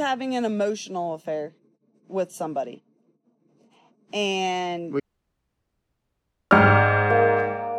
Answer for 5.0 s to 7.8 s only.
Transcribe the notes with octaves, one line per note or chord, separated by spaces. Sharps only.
G#2 D5 G5 F6
A#3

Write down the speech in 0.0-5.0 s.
having an emotional affair with somebody. And Well,